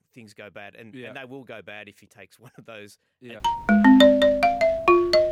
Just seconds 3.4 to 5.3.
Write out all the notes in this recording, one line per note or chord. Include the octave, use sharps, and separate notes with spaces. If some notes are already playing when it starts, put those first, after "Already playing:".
A#5
G#3
C4
D5
D5
F5
E5
F4
D#5